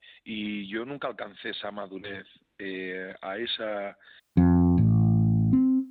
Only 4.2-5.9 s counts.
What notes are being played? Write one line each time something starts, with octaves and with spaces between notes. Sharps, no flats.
F2
A1
C4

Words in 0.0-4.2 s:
Y yo nunca alcancé esa madurez eh, a esa